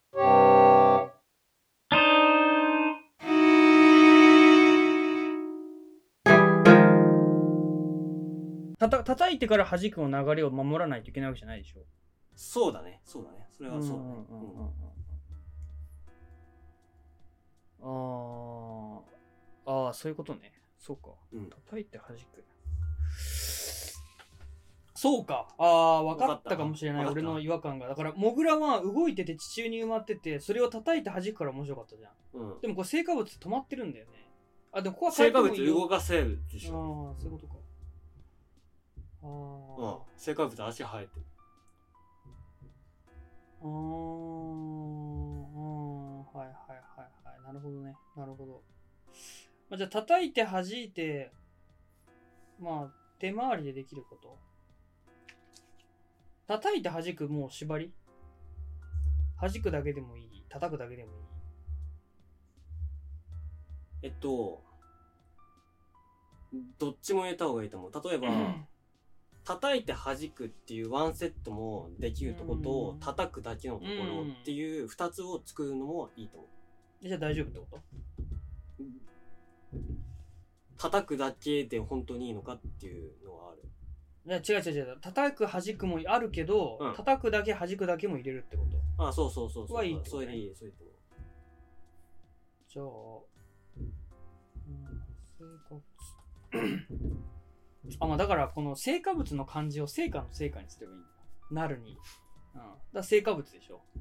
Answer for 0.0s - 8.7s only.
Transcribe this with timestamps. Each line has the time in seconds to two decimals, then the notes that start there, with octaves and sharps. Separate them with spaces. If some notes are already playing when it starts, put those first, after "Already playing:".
0.15 G2 C3 G4 C#5
1.92 D4 D#4 C5
3.24 D#4 E4 F#4
6.26 E3 G3 G#4
6.65 D#3 F3 G#3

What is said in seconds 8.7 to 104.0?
たた、叩いてから弾くの流れを守らないといけないわけじゃないでしょ。そうだね。そうだね。それはそうだね。うんうんうんうんああ、ああ、そういうことね。そうか。うん。叩いて弾く。そうか。ああ、分かったかもしれない。俺の違和感が。だから、モグラは動いてて地中に埋まってて、それを叩いて弾くから面白かったじゃん。うん。でもこれ成果物止まってるんだよね。あ、でもここは成果物動かせるでしょ。ああ、そういうことか。あうんあ。。成果物足生えてる。あーうん、はいはいはいはい。なるほどね。なるほど。まあ、じゃあ、叩いて弾いて、まあ、手回りでできること。叩いて弾くもう縛り弾くだけでもいい。叩くだけでもいい。えっと、どっちも入れた方がいいと思う。例えば、叩いて弾くっていうワンセットもできるとこと、うん叩くだけのところっていう二つを作るのもいいと思う。じゃあ大丈夫ってこと？叩くだけで本当にいいのかっていうのはある。いや違う違う違う。叩く弾くもあるけど、うん叩くだけ弾くだけも入れるってこと。あ、そうそうそうそう。はいいってことねそれでいい、それでいい。じゃあ、うん、成果物。あ、まあだから、この成果物の漢字を成果の成果にすればいいんだよ。なるに。うん。だから成果物でしょ。